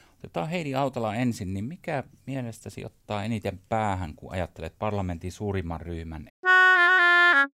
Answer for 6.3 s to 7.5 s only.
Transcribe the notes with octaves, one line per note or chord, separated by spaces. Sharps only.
F#4
F4
F#4
F4
C#4